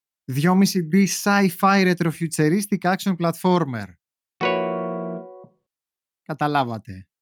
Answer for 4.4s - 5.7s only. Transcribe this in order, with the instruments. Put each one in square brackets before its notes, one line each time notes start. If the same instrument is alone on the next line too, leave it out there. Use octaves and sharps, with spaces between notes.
[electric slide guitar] F3 A#3 E4 [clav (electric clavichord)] F#4 B4 C#5